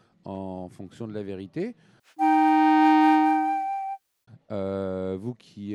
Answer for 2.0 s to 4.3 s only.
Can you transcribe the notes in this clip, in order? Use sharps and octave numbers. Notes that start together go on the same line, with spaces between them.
D#4 G5